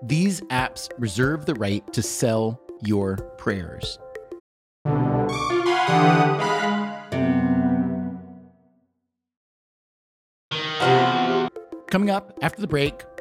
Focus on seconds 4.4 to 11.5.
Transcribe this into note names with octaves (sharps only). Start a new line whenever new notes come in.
C2 B2 D3
C#6 D6
F4
F5 F#5 G#5 B5 C6
D3 E3 G4 F#5 D#6
G#3 F5 B5 F#6
F#2 C3 B3
D#3
E2 C3 F3 F#4